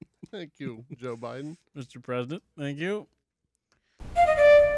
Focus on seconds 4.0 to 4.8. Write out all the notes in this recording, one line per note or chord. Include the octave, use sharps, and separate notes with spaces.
F5
D#5
D5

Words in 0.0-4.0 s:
Thank you, Joe Biden. Mr. President. Thank you.